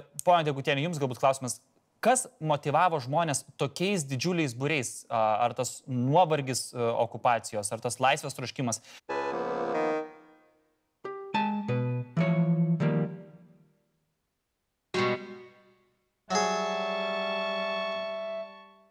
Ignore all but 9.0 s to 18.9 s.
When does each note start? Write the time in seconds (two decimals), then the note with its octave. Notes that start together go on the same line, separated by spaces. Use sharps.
9.09 C#2 B4 G#5 A5
9.31 F3 A#3 B3
9.74 D#3
11.05 G4
11.34 G#3 G#5 A5
11.68 B2 B4
12.17 E3 F3 C#5
12.80 D#3 F3 G3 A#3
14.94 B2 G3 G#3 F#4 C#6
16.31 F#3 G3 G#4 E5 A5 C#6